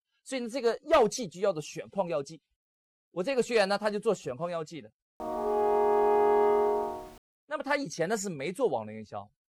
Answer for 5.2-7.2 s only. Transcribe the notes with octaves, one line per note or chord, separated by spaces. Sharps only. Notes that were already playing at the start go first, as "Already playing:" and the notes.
Already playing: A#3 D#4 F#4
G#4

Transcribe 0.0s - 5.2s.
所以呢，这个药剂就叫做选矿药剂。我这个学员呢，他就做选矿药剂的。